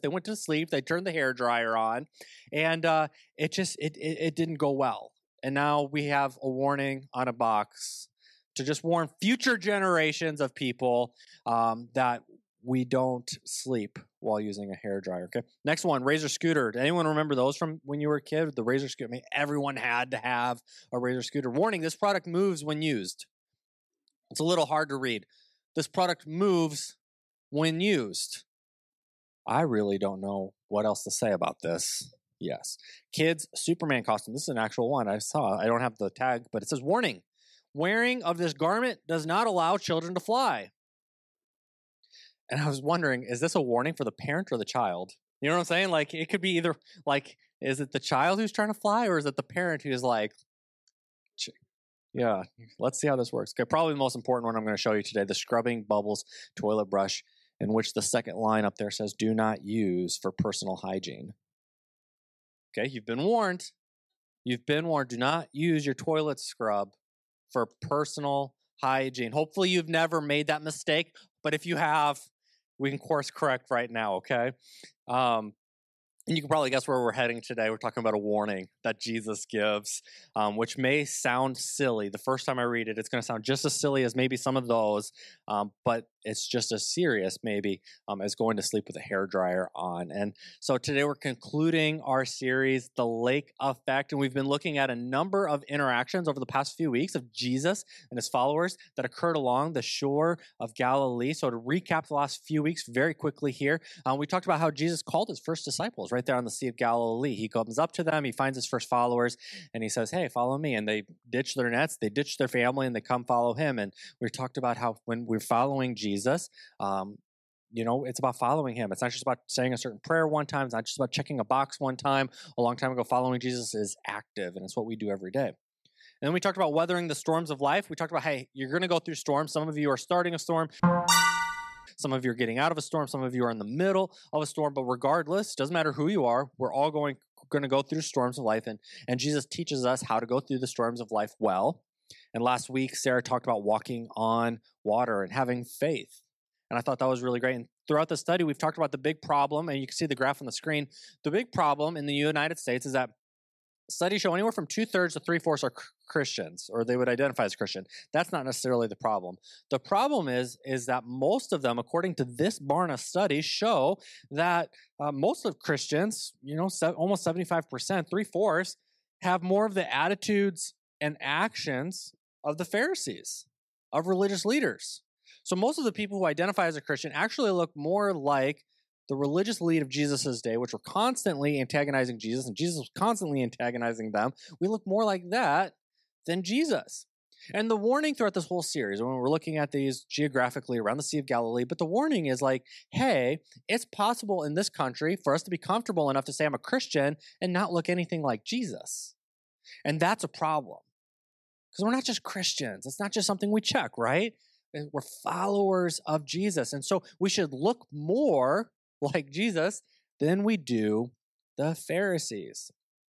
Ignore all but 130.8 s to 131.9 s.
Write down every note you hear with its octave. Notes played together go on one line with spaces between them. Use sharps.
F3
A#5 D6 F#6 B6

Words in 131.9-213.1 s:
Some of you are getting out of a storm. Some of you are in the middle of a storm. But regardless, doesn't matter who you are. We're all going going to go through storms of life, and and Jesus teaches us how to go through the storms of life well. And last week, Sarah talked about walking on water and having faith. And I thought that was really great. And throughout the study, we've talked about the big problem, and you can see the graph on the screen. The big problem in the United States is that studies show anywhere from two thirds to three fourths are Christians, or they would identify as Christian. That's not necessarily the problem. The problem is is that most of them, according to this Barna study, show that uh, most of Christians, you know, se- almost seventy five percent, three fourths, have more of the attitudes and actions of the Pharisees, of religious leaders. So most of the people who identify as a Christian actually look more like the religious elite of Jesus' day, which were constantly antagonizing Jesus, and Jesus was constantly antagonizing them. We look more like that than Jesus. And the warning throughout this whole series, when we're looking at these geographically around the Sea of Galilee, but the warning is like, hey, it's possible in this country for us to be comfortable enough to say I'm a Christian and not look anything like Jesus. And that's a problem. Because we're not just Christians. It's not just something we check, right? We're followers of Jesus. And so we should look more like Jesus than we do the Pharisees.